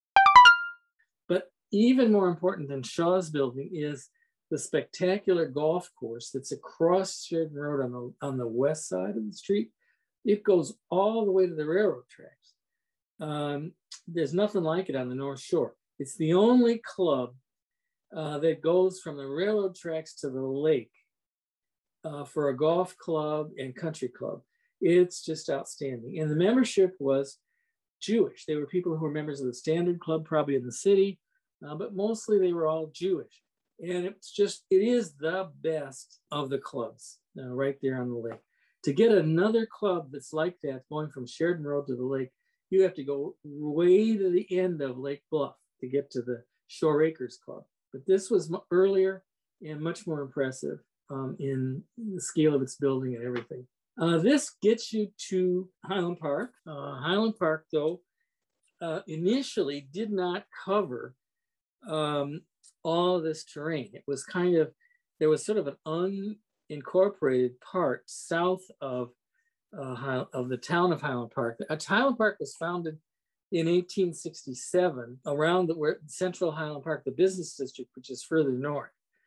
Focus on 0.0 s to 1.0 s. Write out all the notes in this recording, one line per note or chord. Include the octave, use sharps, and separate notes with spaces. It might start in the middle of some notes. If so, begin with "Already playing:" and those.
G5
D6
B5
F6